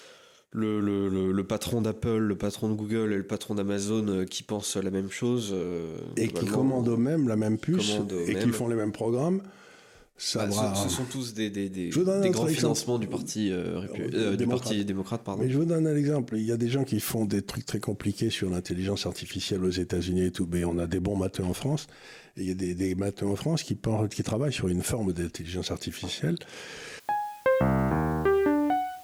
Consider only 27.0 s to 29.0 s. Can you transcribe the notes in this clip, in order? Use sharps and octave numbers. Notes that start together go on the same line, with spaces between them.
G#5
C5
C2
D#2
G4
D4
F#5